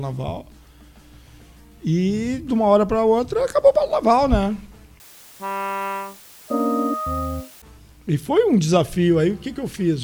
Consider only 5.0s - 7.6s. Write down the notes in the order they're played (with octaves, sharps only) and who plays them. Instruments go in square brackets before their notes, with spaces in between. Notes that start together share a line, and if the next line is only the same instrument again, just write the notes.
[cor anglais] G3
[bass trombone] A#3 [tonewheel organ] C#4 D4 [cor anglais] D#5
[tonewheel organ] D#2 [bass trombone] C4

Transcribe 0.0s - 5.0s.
Naval. E, de uma hora para outra, acabou o Polo Naval, né?